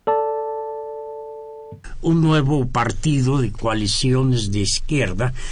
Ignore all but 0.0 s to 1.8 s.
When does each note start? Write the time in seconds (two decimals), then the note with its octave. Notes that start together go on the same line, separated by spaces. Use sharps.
0.07 A4 D5 A5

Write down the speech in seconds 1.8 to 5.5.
un nuevo partido de coaliciones de izquierda